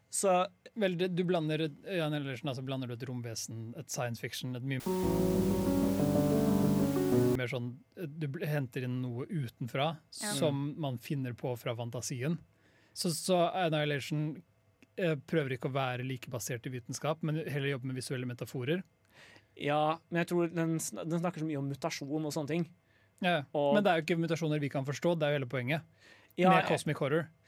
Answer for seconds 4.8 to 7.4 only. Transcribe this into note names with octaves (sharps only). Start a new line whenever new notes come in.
F#3
A1
F#3
G2
F#3
C#4
G2
D3
D3
A3
G2
D3
C#4
F#4
B2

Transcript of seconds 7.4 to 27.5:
mer sånn Du henter inn noe utenfra Ja. som man finner på fra fantasien. Så, så Annihilation eh, prøver ikke å være like basert i vitenskap, men heller jobbe med visuelle metaforer. Ja, men jeg tror den, den snakker så mye om mutasjon og sånne ting. Ja, Og- men det er jo ikke mutasjoner vi kan forstå, det er jo hele poenget. Ja, med Cosmic Horror.